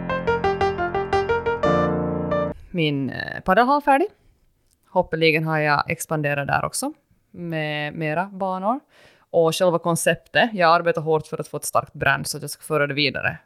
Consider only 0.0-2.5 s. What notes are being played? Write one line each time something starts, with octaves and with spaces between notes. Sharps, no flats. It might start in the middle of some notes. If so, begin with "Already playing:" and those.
Already playing: F1 F2 F3
C5
A#4
G4
G4
F4
G4
G4
A#4
A#4
F2 D3 F3 A#3 D5
D5